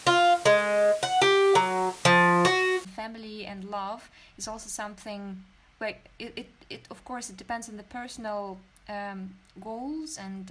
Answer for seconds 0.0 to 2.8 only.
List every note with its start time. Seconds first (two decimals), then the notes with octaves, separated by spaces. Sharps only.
0.07 F4
0.45 G#3
1.03 F#5
1.22 G4
1.55 F#3
2.05 F3
2.45 F#4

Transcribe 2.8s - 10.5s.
family and love is also something like it, it, it of course it depends on the personal um, goals and